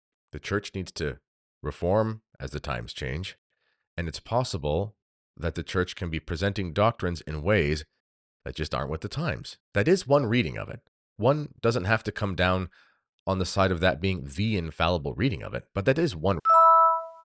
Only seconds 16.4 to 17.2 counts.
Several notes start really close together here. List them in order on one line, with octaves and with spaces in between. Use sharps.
E6 E5 B5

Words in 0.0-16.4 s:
the church needs to reform as the times change, and it's possible that the church can be presenting doctrines in ways that just aren't with the times. That is one reading of it. One doesn't have to come down on the side of that being the infallible reading of it, but that is one